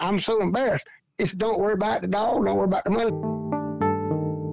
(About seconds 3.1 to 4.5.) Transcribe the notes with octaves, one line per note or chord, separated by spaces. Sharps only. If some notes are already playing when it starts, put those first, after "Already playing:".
Already playing: G2 D#3 G4 A4
A3
D4
G2 A4
D#3